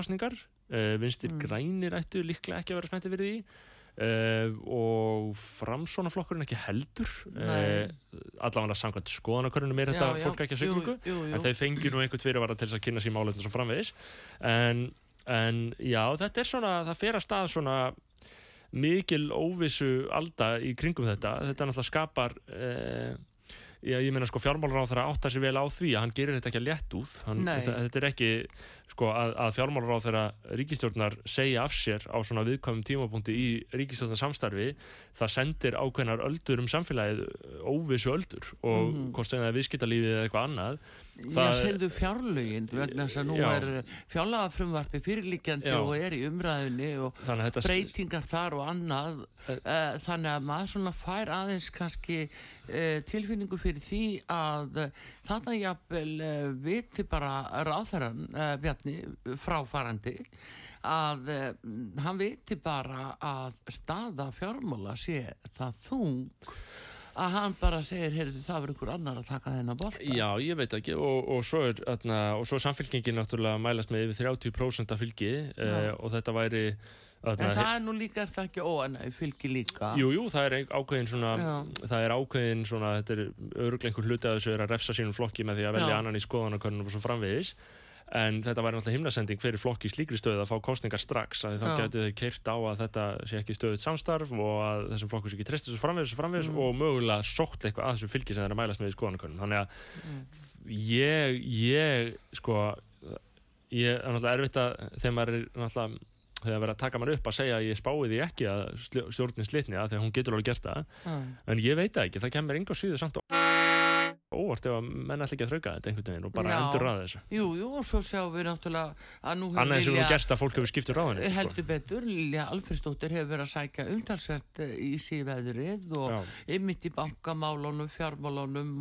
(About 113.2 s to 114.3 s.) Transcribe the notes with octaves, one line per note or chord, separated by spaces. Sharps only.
E3 C#4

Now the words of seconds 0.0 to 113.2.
kostningar uh, vinstir Mm. grænir ættu líklega ekki að vera spenntur fyrir því. Og framsónaflokkurinn ekki heldur. Allavega samkvæmt skoðanakörnum er þetta Já, já, fólk ekki að jú, siglingu jú, jú. en þeir fengi nú einhvern fyrirvara til þess að kynna sér málefni svo framvegis. En, en já, þetta er svona það fer að stað svona mikil óvissu alda í kringum þetta. Þetta náttúrulega skapar eh, já, ég meina sko fjármálaráð þarf að átta sig vel á því að hann gerir þetta ekki að létt út hann, þetta, er ekki sko að, að fjármálaráð þeirra ríkistjórnar segja af sér á svona viðkvæmum tímapunkti í ríkistjórnar samstarfi það sendir ákveðnar öldur um samfélagið óvissu öldur og Mhm. hvort sem það er viðskiptalífið eða eitthvað annað Já, Það- segðu fjárlögin vegna þess að nú Já. er fjárlagafrumvarpi fyrirlíkjandi Já. og er í umræðinni og breytingar þar og annað Eh. þannig að maður svona fær aðeins kannski uh, tilfinningu fyrir því að þarna jafnvel uh, viti bara ráþæran uh, Bjarni fráfarandi að uh, hann viti bara að staða fjármála sé það þung að hann bara segir, heyrðu það verður ykkur annar að taka þennan bolta. Já, ég veit ekki. Og, og, svo er, atna, og svo er samfélkingin náttúrulega mælast með yfir 30% af fylgi uh, og þetta væri En það er nú líka, er það ekki óanæg, fylgir líka. Jú, jú, það er ákveðin svona Já. það er ákveðin svona, þetta er öruglega einhver hluti að þessu er að refsa sínum flokki með því að velja Já. annan í skoðanakörnum og svo framvegis en þetta væri náttúrulega himnasending fyrir flokki í slíkri stöðu að fá kostningar strax að þá getur þau keirt á að þetta sé ekki stöðut samstarf og að þessum flokku sé ekki treyst þessu framvegis, þessu framvegis Mm. og mögulega sótt eitthvað að þessu fylgi sem það er að mælast með í skoðanakörnum þannig að Mm. ég, ég sko ég er náttúrulega erfitt að þegar maður er náttúrulega þegar verið að taka maður upp að segja að ég spái því ekki að stjórnin slitni að því að hún getur alveg gert það Já. en ég veit ekki, það kemur enga síður samt